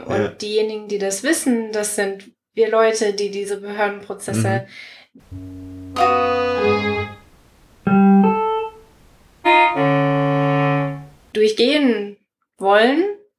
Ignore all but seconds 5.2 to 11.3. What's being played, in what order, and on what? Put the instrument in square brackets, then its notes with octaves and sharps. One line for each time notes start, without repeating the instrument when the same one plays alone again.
[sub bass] F#2
[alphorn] B3 [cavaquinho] F#4 F5 D#6
[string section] G#2 G#4
[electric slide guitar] G3
A4
[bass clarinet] D#4 [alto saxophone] F4
[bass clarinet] D3 [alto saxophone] C#4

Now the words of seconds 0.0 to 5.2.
Und Ja. diejenigen, die das wissen, das sind wir Leute, die diese Behördenprozesse Mhm.